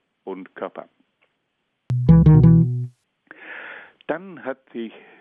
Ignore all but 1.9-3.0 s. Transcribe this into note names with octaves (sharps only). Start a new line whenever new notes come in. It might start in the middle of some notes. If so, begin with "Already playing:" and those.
Already playing: B2
C#2 E3
D#3
B2
E3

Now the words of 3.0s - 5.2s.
Dann hat sich